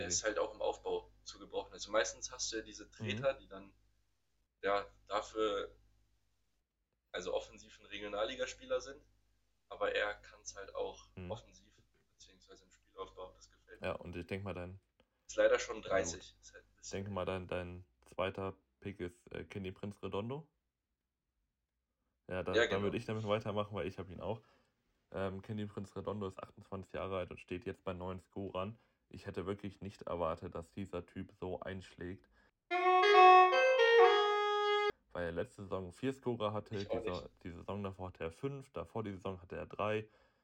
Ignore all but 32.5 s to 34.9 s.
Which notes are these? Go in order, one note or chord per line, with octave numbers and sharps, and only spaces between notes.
F4
F#4
G#4
F#4
C5
A#4
F#4
G#4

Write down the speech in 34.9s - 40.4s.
weil er letzte Saison vier Scorer hatte, die, die Saison davor hatte er fünf, davor die Saison hatte er drei.